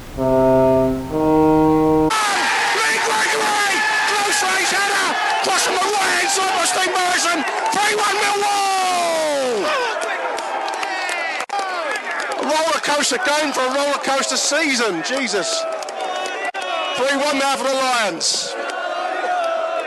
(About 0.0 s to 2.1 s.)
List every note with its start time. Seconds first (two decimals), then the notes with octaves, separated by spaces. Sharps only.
0.19 C3
1.12 D#3